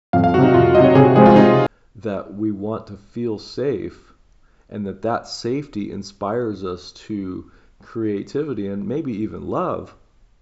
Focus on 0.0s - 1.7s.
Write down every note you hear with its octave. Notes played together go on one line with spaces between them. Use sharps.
F2 F5
F5
C3 F#3 F#4
D#4
F2 F4
C3 F#3 D#5
C#5
C3 G#4
F#4
F3 G#3 C4 G#4
F4
C3 D#4